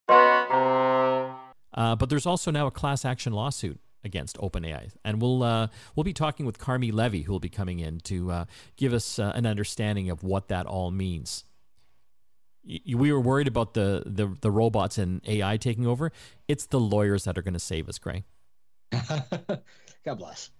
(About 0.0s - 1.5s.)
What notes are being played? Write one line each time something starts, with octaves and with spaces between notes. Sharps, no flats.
B3 C#4 F#4 B4 D#5 C6
C3 A#5